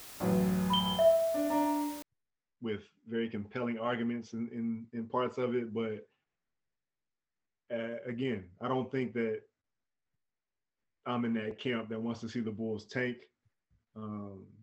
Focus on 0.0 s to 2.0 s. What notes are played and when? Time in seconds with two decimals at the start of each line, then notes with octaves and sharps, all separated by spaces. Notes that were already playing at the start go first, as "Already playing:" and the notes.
0.20 A1 F#2 E3
0.70 B5 G7
0.99 E5
1.34 D4
1.50 D4 A#5